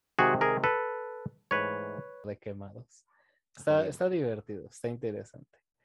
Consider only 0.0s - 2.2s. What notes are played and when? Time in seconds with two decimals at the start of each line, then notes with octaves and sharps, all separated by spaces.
0.19 C3 D#3 G#3 C4 F#4 G#4
0.41 G#4 A#4
0.64 A4 B4
1.51 G#2 E3 A3 B4 C#5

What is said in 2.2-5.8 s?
de quemados. Está, está divertido, está interesante.